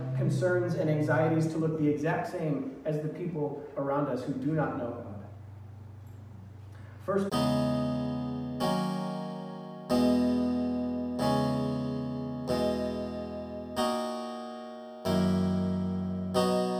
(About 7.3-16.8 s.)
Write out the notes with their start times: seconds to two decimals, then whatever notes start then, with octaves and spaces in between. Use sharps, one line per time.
7.32 E2 C#3 G#3 B3 D#4
8.60 D#3 F#3 A#3 C#4
9.90 E2 B2 G#3 B3
11.19 E2 C#3 G#3 C#4
12.48 E2 B2 G#3
13.77 A#2 A#3 D#4 F#4
15.05 F#2 D#3 A#3 E4
16.35 B2 F#3 B3 D#4 F#4